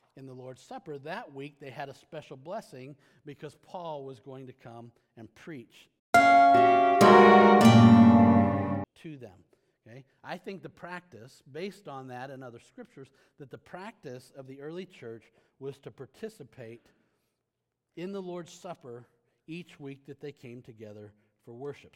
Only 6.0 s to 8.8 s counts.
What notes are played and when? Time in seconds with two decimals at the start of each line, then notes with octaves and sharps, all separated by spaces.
6.14 C#4 F5
6.54 F#4 G4 E5
7.01 G2 G3 G#3 D#4 F#4 A#4
7.61 G2 A#2 C#3 A3 A#3 D5 G5